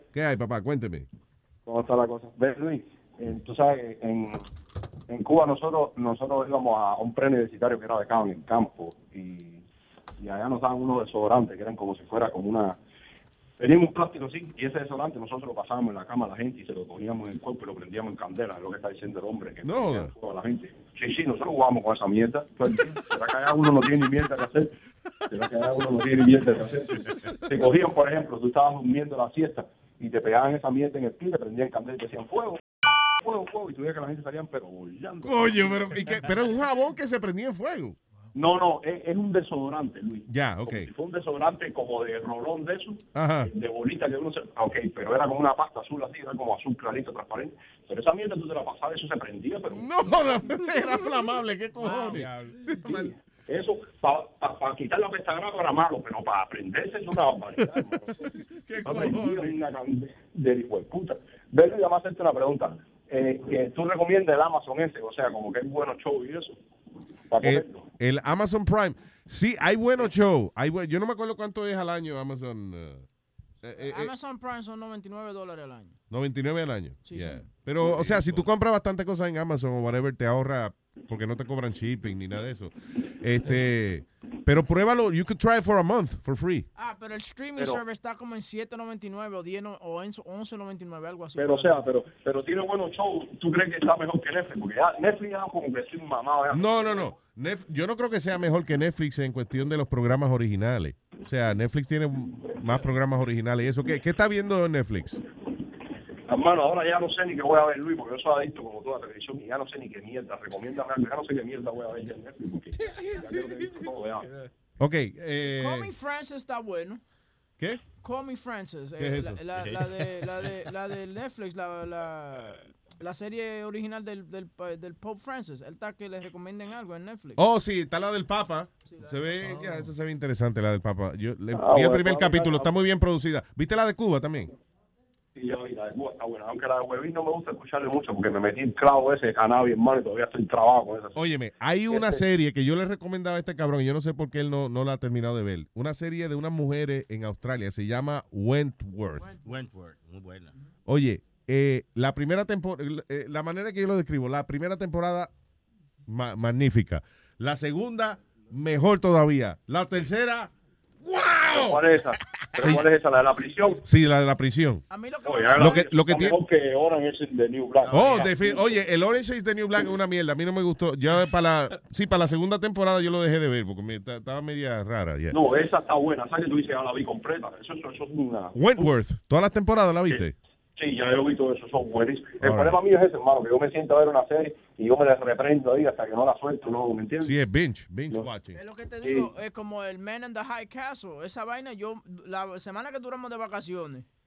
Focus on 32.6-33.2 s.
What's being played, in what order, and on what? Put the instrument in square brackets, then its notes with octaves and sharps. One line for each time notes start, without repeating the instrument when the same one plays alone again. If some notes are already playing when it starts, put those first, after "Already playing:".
[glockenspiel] A5 D6 F#6 D7 F#7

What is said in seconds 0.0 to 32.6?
¿Qué hay, papá? Cuénteme. ¿Cómo está la cosa? Ves, Luis, eh, tú sabes, que en, en Cuba nosotros nosotros íbamos a un preuniversitario que era de acá en el campo y, y allá nos daban unos desodorantes que eran como si fuera como una... Teníamos un plástico así y ese desodorante nosotros lo pasábamos en la cama a la gente y se lo poníamos en el cuerpo y lo prendíamos en candela, es lo que está diciendo el hombre, que No. a la gente. Sí, sí, nosotros jugamos con esa mierda. ¿Será que allá uno no tiene ni mierda que hacer? ¿Será que allá uno no tiene ni mierda que hacer? Te cogían, por ejemplo, tú estabas durmiendo la siesta y te pegaban esa mierda en el pie, te prendían candela y te decían fuego,